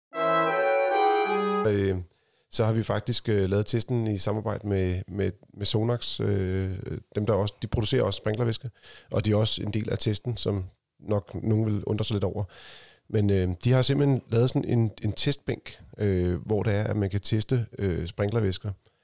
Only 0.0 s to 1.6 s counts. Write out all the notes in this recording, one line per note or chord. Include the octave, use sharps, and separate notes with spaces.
E3 C#4 E4 A#4 C5 E5
F#4 A4 B4 C#5 G5
E4 F4 G4 G#4 F#5 G5
G3 G#4